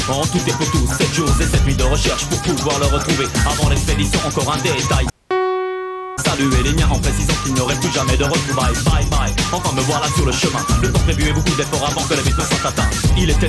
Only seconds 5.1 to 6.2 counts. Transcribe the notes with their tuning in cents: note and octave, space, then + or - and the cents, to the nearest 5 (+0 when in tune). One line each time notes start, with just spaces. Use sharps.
F#4 +10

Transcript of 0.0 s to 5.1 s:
en tout et pour tout 7 jours et 7 nuits de recherche pour pouvoir le retrouver. Avant l'expédition, encore un détail.